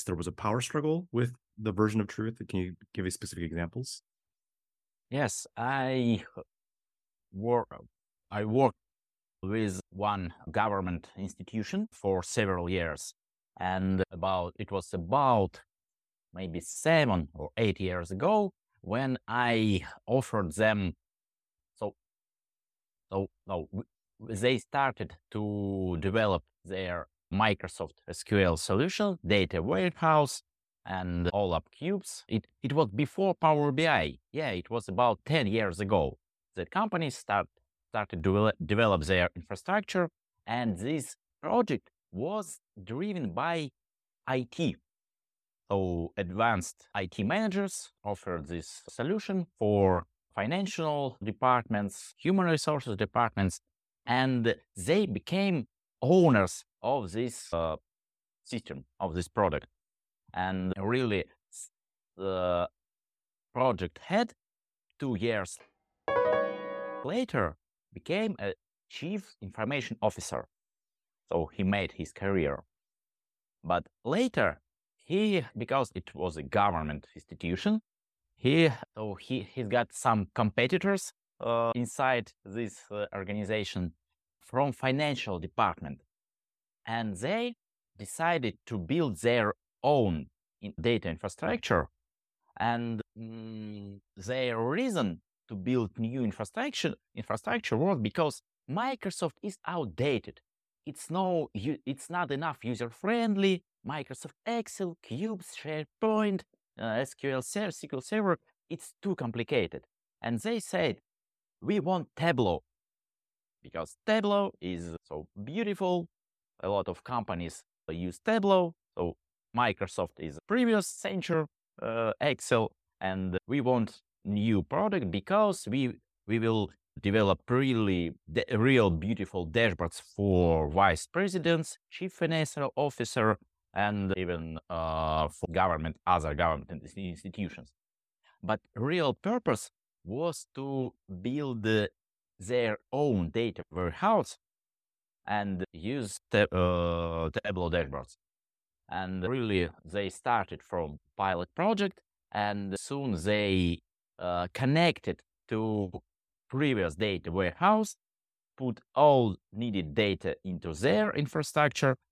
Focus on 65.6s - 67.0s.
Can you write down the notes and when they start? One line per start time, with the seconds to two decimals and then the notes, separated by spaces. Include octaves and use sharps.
66.08 C#5
66.16 B4
66.25 D#5
66.33 C#5